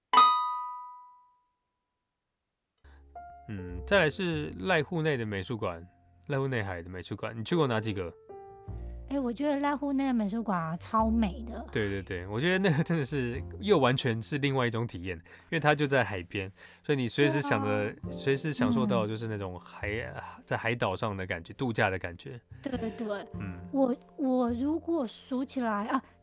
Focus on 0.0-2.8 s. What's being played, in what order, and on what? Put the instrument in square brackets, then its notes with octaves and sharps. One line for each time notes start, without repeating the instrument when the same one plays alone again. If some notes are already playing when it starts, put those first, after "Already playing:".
[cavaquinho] B5 D#6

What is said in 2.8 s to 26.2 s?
嗯，再来是濑户内的美术馆，濑户内海的美术馆，你去过哪几个？哎，我觉得濑户那个美术馆啊，超美的。对对对，我觉得那个真的是又完全是另外一种体验，因为它就在海边，所以你随时想着，随时享受到就是那种海在海岛上的感觉，度假的感觉。对对对，嗯，我我如果数起来啊，